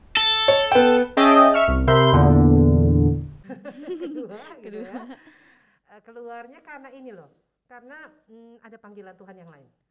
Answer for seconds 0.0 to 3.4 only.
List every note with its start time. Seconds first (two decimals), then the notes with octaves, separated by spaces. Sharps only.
0.17 A4
0.48 C#5
0.72 B3 G5
1.17 C#4 G#4 D#5 E5 G5 A5
1.54 E5 C#6 F6
1.68 C2
1.87 C3 A#4 E5 B5 C6 G6
2.13 E2 A#2 D3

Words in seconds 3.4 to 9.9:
Kedua gitu ya. Uh, keluarnya karena ini loh karena hmm, ada panggilan Tuhan yang lain.